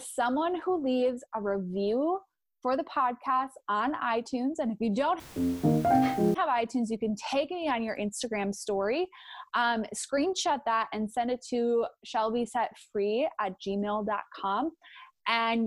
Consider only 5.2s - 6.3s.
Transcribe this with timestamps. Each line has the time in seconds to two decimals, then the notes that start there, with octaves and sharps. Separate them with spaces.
5.36 F2
5.63 D#3 A#3 D#4
5.85 F5
5.90 C3 G5
6.18 F3 G#3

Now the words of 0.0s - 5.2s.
someone who leaves a review for the podcast on iTunes. And if you don't